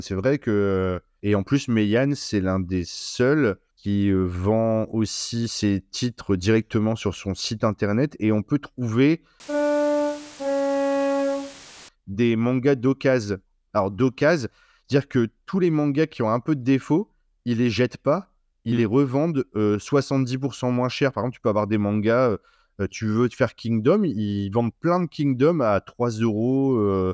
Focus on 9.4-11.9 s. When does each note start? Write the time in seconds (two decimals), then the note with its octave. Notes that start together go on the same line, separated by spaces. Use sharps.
9.49 D4
10.40 C#4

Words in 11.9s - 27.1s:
des mangas d'occasion. Alors d'occasion, dire que tous les mangas qui ont un peu de défaut, ils les jettent pas, ils les mmh. revendent 70% euh, moins cher. Par exemple, tu peux avoir des mangas, euh, tu veux te faire Kingdom, ils vendent plein de Kingdom à 3 euros,